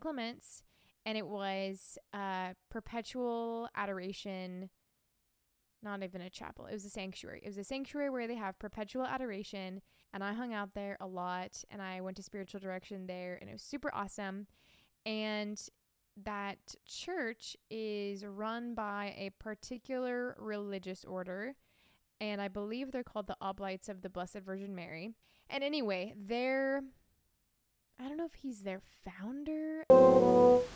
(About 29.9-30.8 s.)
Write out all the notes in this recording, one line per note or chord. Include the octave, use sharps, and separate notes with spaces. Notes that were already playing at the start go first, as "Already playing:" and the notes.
Already playing: A2 F#3 B3 C4 C5
B3 B4